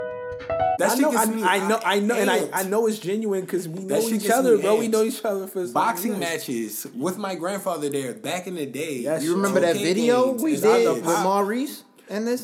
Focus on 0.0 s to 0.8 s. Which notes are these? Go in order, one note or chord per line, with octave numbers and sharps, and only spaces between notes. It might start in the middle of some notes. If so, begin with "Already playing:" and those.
Already playing: B4 D#5
E5
F#5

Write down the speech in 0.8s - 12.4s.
That I shit gets I, me- I know, I know, and I. I know it's genuine because we know That shit each other, me bro. We know each other for boxing years. matches with my grandfather there back in the day. Yes, You remember that video we did I with Maurice and this?